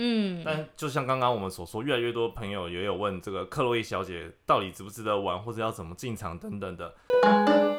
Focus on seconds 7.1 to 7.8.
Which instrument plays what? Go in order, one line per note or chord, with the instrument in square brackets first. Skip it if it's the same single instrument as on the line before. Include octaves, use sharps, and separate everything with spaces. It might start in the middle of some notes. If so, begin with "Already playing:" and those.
Already playing: [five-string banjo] B4
G#3
D4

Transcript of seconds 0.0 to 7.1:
嗯，但就像刚刚我们所说，越来越多朋友也有问这个克洛伊小姐到底值不值得玩，或者要怎么进场等等的。